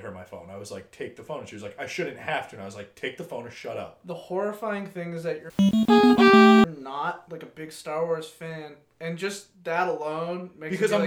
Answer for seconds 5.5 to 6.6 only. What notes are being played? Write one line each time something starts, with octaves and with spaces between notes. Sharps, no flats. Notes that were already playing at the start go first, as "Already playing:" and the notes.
G3
A3
A#3 G#4
B3
A#3 G4
A3